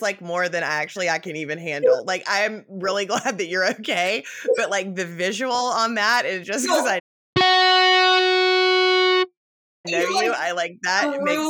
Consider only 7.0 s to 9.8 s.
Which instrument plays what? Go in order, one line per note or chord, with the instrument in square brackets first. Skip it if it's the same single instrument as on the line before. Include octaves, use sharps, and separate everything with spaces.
[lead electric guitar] F#4 F#5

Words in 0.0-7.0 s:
like more than I actually I can even handle. Like I'm really glad that you're okay, but like the visual on that is just because I